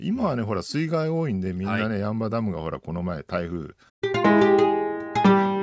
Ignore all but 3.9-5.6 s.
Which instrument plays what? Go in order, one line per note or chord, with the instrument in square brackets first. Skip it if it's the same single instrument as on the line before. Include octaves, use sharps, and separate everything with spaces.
[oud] G4
F4
[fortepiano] G#3 [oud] E4
[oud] G4
G#4
G#4
[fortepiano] G3 [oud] G4